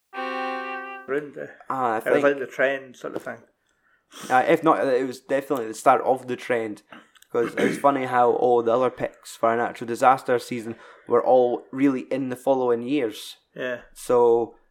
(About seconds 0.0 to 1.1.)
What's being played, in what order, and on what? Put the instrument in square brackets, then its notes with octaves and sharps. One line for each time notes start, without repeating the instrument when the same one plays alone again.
[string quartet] C4 F#4 [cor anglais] G4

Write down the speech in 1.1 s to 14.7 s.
around. Ah, I It was like the trend sort of thing. Uh, if not, it was definitely the start of the trend. Because it's funny how all the other picks for a natural disaster season were all really in the following years. Yeah. So